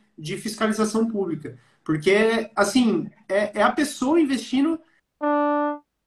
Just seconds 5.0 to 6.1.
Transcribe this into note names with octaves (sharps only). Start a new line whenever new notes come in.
D4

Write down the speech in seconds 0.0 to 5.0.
de fiscalização pública. Porque, assim, é, é a pessoa investindo